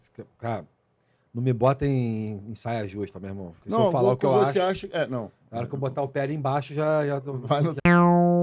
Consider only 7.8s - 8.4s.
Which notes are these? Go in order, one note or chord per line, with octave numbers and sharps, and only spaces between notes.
F3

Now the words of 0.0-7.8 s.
cara, não me bota em, em saia justa, meu irmão. Porque se não, eu falar o que eu você acho, acha. É, não. na hora que eu botar o pé ali embaixo, já, já tô- Vai no já